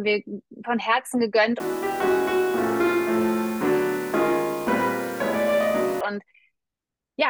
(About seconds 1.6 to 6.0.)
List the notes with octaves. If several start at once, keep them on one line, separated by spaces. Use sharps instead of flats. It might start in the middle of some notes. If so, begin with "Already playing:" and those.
Already playing: E3 G#3 B3 D4 F#4
G4
E3 G#3 C#4 F#4
F#4
A#2 F3 A3 C#4
F4
A2 F3 A3
D3 F#3 B3 D4
D#3 G#3 C#4 F4
A#2 G3 C4 B4
A2 E3 G#3 B3 C#5
D5
D5
D#5
C#3 F#3 B3 D4